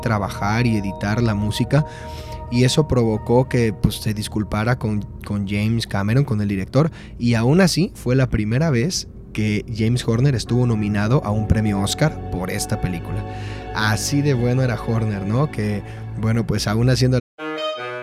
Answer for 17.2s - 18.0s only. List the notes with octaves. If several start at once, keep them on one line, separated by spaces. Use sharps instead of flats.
D#3
D#5
B2